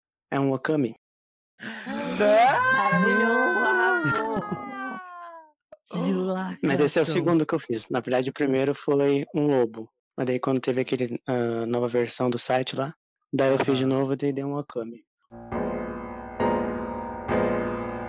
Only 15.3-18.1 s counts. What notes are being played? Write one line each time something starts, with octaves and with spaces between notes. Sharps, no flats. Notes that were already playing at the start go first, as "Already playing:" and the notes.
Already playing: A#1 A#2 F3
A#1 A#2 F3 G#3 B3
A#1 A#2 F3 G#3 B3 A#5
A#1 A#2 F3 G#3 B3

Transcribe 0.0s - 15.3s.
É um Wakami. Maravilhoso! Mas esse é o segundo que eu fiz. Na verdade, o primeiro foi um lobo. Mas daí quando teve aquele uh, nova versão do site lá, daí eu fiz de novo e dei um Wakami.